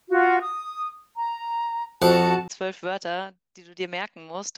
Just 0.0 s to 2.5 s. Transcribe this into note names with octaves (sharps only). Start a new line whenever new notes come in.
F4 F#4
D#6
A#5
F2 F3 F#4 F#5 A5